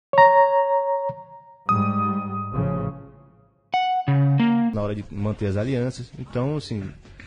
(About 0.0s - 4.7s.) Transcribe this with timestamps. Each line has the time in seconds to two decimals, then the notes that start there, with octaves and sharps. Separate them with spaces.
0.13 C#5 A#5
1.69 G#2 G3 D#6
2.50 A1 C#3 F3
3.74 F#5
4.08 C#3
4.40 A#3